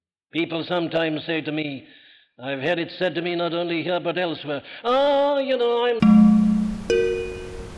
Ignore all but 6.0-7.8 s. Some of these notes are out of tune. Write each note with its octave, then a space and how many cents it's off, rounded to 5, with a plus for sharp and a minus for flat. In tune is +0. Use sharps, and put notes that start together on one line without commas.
F#3 +0 A3 -40
F#4 -10 A#4 -10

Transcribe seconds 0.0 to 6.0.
People sometimes say to me, I've had it said to me not only here but elsewhere, ah, you know, I'm